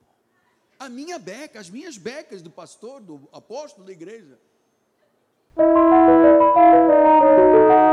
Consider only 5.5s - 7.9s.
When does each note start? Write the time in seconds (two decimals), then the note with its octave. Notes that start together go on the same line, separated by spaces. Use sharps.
5.59 E4 D#5
5.76 C6
5.92 F#5
6.08 B4
6.24 D5
6.40 B5
6.56 E4 F5
6.73 B4
6.88 D#4 D5
7.05 A#5
7.21 D#4 C#5
7.37 F#4
7.53 A4
7.70 F#5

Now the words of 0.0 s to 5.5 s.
a minha beca, as minhas becas do pastor, do apóstolo da igreja.